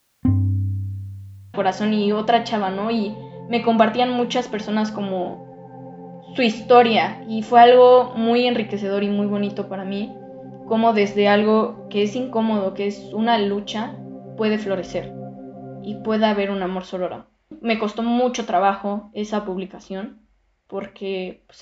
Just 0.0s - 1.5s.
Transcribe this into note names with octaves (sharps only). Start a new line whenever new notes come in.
G2 C4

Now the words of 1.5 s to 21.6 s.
corazón y otra chava, ¿no? Y me compartían muchas personas como su historia y fue algo muy enriquecedor y muy bonito para mí, como desde algo que es incómodo, que es una lucha, puede florecer y puede haber un amor sorora. Me costó mucho trabajo esa publicación porque pues